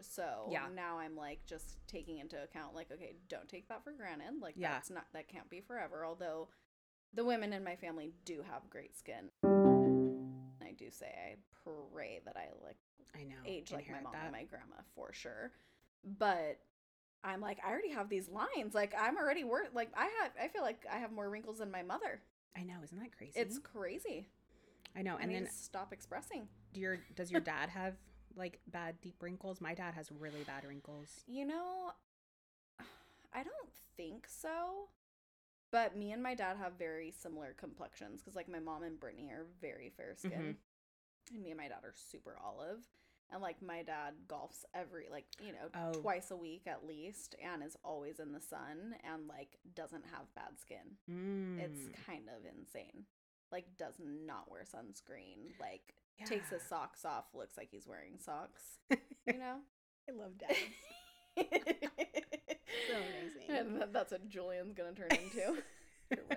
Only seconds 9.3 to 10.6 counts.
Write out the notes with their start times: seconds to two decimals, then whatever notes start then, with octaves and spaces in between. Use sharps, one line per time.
9.43 G3
9.64 C3
9.86 C3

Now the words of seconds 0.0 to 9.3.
So Yeah. now I'm like just taking into account, like, okay, don't take that for granted. Like, Yeah. that's not, that can't be forever. Although the women in my family do have great skin.